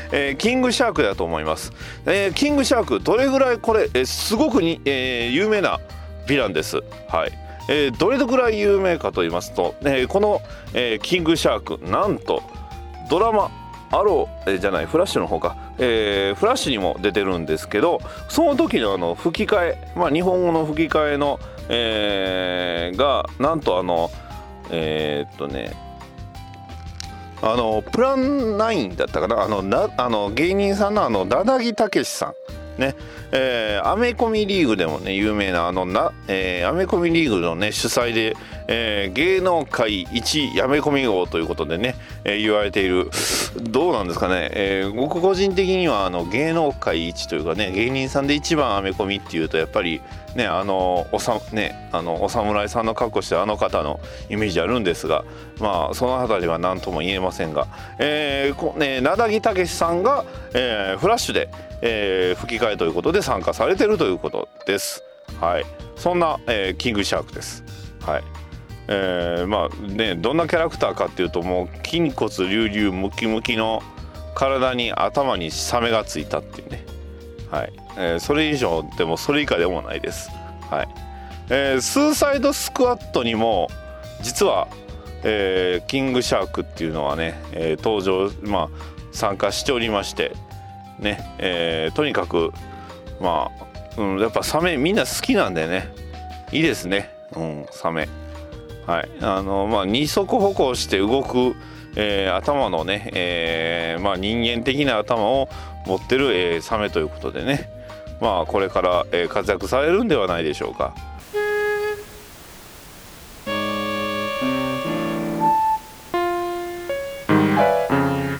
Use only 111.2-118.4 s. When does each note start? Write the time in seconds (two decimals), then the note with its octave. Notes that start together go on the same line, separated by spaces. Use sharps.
111.33 G#4
113.47 G#2 C#5 D5
114.41 C3 C4
114.85 E3 A3 D4
115.41 A5
116.14 F4
116.89 C#5
117.29 G#2 D#3 G3
117.57 B4 C#5 D5 E5 F5 G#5
117.89 F2 C#3